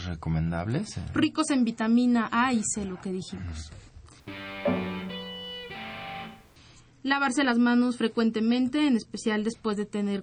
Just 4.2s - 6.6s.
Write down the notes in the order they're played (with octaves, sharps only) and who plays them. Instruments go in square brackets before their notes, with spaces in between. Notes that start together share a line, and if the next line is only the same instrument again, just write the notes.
[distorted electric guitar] G3 D4
[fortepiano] F#2 A4 D5
[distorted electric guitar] B4
A3 G4